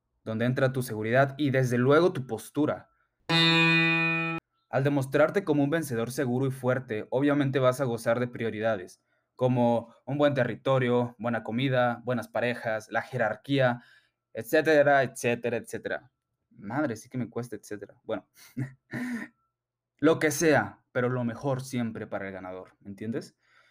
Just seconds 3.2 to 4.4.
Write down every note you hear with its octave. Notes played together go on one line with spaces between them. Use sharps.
E3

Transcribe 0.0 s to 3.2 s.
donde entra tu seguridad y desde luego tu postura.